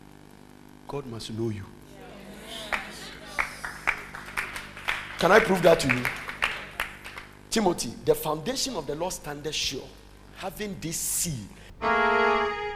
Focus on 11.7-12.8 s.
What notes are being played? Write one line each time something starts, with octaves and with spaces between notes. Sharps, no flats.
A3 A#3 G#4 A#4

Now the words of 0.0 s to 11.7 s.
God must know you. Can I prove that to you? Timothy, the foundation of the Lord standeth sure, having this seal.